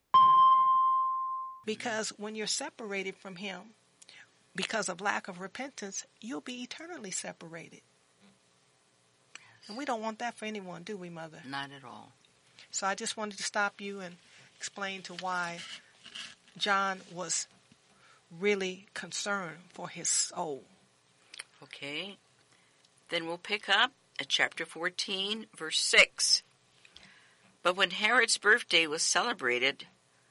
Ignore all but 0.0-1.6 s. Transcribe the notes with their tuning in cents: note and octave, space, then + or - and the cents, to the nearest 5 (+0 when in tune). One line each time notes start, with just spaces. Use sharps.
C6 +5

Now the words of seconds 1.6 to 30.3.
Because when you're separated from Him, because of lack of repentance, you'll be eternally separated. And we don't want that for anyone, do we, Mother? Not at all. So I just wanted to stop you and explain to why John was really concerned for his soul. Okay. Then we'll pick up at chapter 14, verse 6. But when Herod's birthday was celebrated,